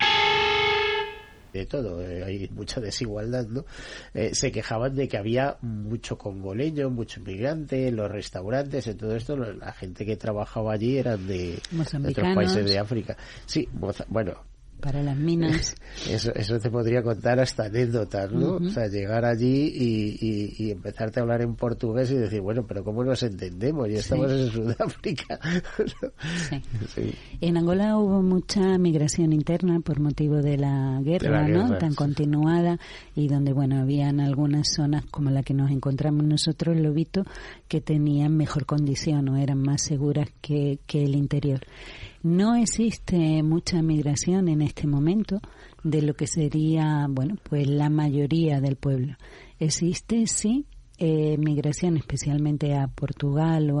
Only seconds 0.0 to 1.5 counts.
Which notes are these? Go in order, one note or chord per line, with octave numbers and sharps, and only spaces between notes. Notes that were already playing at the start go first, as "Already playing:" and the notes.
G#4 A4